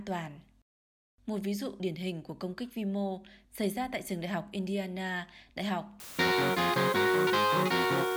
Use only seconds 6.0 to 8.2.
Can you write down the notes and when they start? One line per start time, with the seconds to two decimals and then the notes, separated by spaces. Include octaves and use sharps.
6.19 F2 F#4 A#4
6.38 C#3 F#3
6.57 F2 F4 G#4
6.76 C#3 F#3 G#4 C5
6.95 G#2 F#4 A#4
7.14 D#3 F#3
7.27 A#4
7.32 G#2 G#4 C5
7.52 D#3 F#3
7.66 G#4
7.70 F2 F#4 A#4
7.90 C#3 F3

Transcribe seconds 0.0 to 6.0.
toàn. Một ví dụ điển hình của công kích vi mô xảy ra tại trường đại học Indiana, đại học